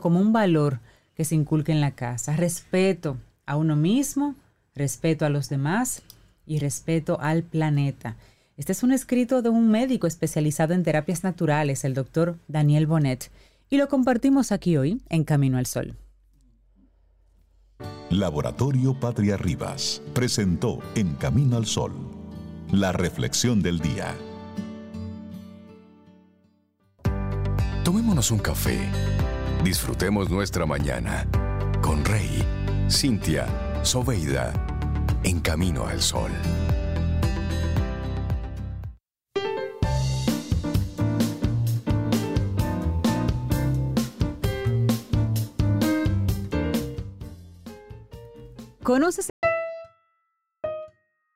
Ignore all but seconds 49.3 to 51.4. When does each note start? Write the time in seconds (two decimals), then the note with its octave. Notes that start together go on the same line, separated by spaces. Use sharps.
49.43 E5
50.64 D#5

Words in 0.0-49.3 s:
como un valor que se inculque en la casa. Respeto a uno mismo, respeto a los demás y respeto al planeta. Este es un escrito de un médico especializado en terapias naturales, el doctor Daniel Bonet, y lo compartimos aquí hoy en Camino al Sol. Laboratorio Patria Rivas presentó En Camino al Sol, la reflexión del día. Tomémonos un café. Disfrutemos nuestra mañana con Rey, Cintia, Soveida, En Camino al Sol. ¿Conoces